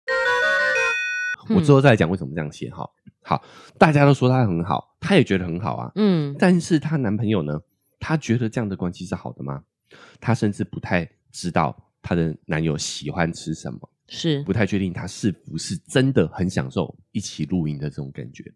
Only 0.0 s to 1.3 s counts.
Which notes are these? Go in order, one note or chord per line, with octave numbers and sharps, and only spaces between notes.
A#4 C5 A#6
B4 C#5 F#6
C#5 D#5 F#6
C5 D5 A#6
A#4 C5 D#7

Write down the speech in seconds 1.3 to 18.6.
嗯我之后再讲为什么这样写哈。好，大家都说她很好，她也觉得很好啊。嗯但是她男朋友呢，她觉得这样的关系是好的吗？她甚至不太知道她的男友喜欢吃什么，是不太确定他是不是真的很享受一起露营的这种感觉。